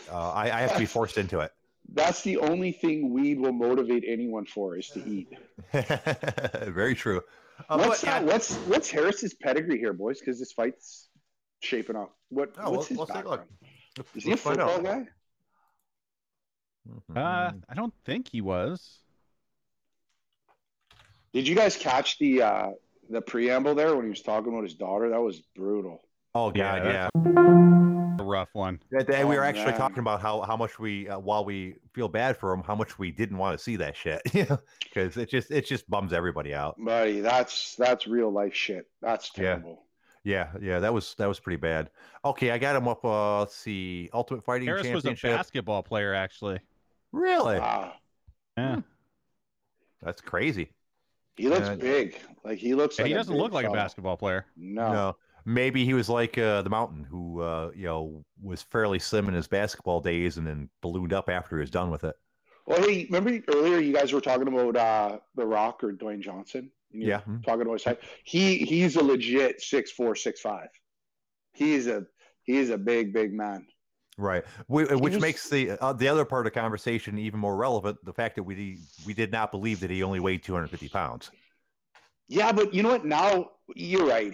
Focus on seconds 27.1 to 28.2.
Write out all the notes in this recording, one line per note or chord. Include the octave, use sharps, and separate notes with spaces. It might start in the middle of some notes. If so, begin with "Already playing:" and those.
E3
F4
F4
F3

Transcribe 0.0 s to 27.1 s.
Uh, I, I have to be forced into it. That's the only thing weed will motivate anyone for is to eat. Very true. Uh, what's but, yeah, uh, what's what's Harris's pedigree here, boys? Because this fight's shaping up. What Oh, what's well, his let's look. background? Is he a let's football guy? Mhm. Uh, I don't think he was. Did you guys catch the uh, the preamble there when he was talking about his daughter? That was brutal. oh god, yeah, yeah.